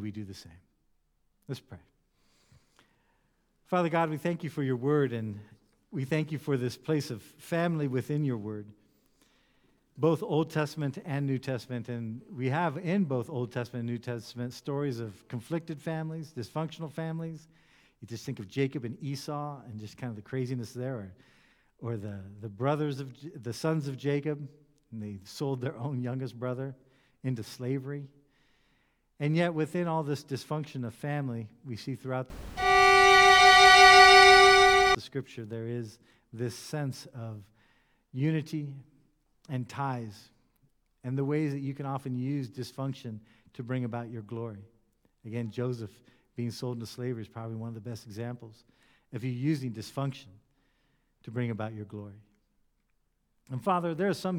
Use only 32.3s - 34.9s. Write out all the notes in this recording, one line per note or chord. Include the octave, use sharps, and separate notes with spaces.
G4 F#5